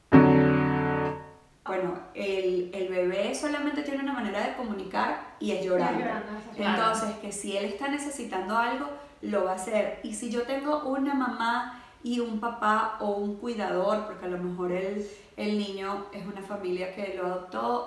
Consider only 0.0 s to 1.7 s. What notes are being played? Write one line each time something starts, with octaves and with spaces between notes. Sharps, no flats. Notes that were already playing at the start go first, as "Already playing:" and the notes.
F2 D3 F#3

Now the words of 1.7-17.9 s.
bueno, el, el, bebé solamente tiene una manera de comunicar y es llorando. Entonces, que si él está necesitando algo, lo va a hacer. Y si yo tengo una mamá y un papá o un cuidador, porque a lo mejor el, el niño es una familia que lo adoptó,